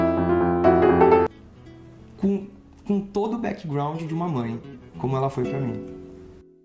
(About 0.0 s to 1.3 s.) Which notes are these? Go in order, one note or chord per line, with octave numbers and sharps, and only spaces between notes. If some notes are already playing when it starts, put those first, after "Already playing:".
Already playing: F2 E4
F2
F4
F2
F2 E4 F#4
F#4 G#4
F2
G4 A4
A4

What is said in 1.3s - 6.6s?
com, com todo o background de uma mãe, como ela foi para mim.